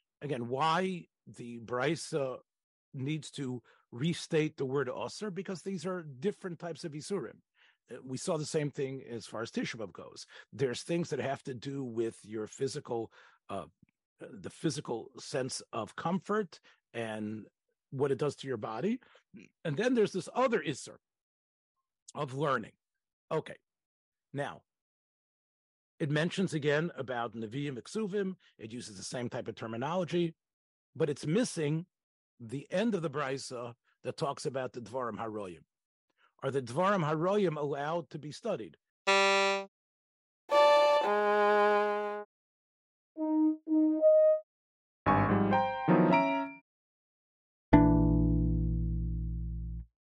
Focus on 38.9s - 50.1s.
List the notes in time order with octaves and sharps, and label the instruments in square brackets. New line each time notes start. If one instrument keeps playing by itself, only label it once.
[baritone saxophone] G3
[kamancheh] D5 A5
G#3
[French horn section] D#4
D#4
D#5
[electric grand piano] G#1 G2 G#5 C#6
G#2 F3 G3
C5 G5 A#5
D#3 F3 F#3 B3 D#4 E4
C#4 E5 A#5 D7
[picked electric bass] A#1 E3 D4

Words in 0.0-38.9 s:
again, why the brisa needs to restate the word osir? Because these are different types of isurim we saw the same thing as far as Tisha goes. There's things that have to do with your physical, uh, the physical sense of comfort and what it does to your body. And then there's this other Isser of learning. Okay. Now, it mentions again about Nevi'im Iksuvim. It uses the same type of terminology, but it's missing the end of the Brisa that talks about the Dvarim Haroyim. Are the Dvarim Haroyim allowed to be studied?